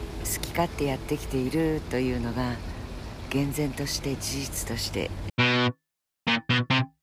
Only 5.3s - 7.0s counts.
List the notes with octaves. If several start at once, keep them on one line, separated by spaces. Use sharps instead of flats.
B2
A#2
B2
C3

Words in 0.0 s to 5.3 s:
好き勝手やってきているというのが厳然として事実として